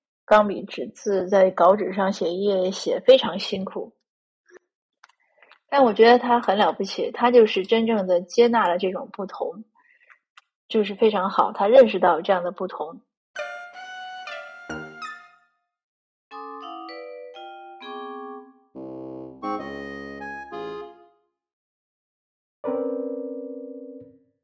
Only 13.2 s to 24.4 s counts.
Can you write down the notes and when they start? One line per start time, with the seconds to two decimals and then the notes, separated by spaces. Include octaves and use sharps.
13.36 D5 F5 F#6
13.74 F#5
14.27 D5 E5 F5
14.70 D#2 F6
15.02 D#6 A6
16.31 C#4 A4 G#5 C6 D6 D#6
16.61 E4 F5 F#5 D6 D#6
16.89 B4 D5
17.34 F4 D#5 G5
17.81 B3 C4 G#4 G5 C#6 D6
18.75 C2
19.43 G#2 C4 C#6
19.59 C#2 D#5
20.20 G#5
20.52 A1 F4 G#4
22.64 C4 C#4 A#4 B4 D5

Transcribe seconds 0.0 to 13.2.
钢笔纸字在稿纸上写一页写非常辛苦，但我觉得他很了不起，他就是真正的接纳了这种不同，就是非常好。他认识到这样的不同，